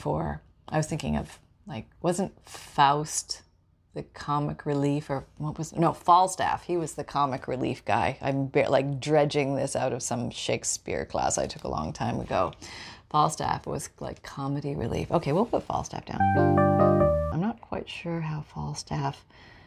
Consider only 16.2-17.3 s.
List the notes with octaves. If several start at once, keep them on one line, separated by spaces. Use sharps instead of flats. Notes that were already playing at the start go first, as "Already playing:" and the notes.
Already playing: G2 G5
D3 G3 D4 F4
G2 D5
D3 G3 D4 F4 D#5
D#2 D5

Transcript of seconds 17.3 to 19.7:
I'm not quite sure how Falstaff